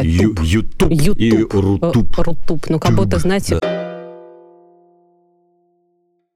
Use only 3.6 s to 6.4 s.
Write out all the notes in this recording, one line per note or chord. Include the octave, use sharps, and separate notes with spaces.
F3 G4 B4 D#5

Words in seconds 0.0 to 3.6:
И Ютуб и Рутуб. Э, рутуб. Ну, как будто, знаете, да.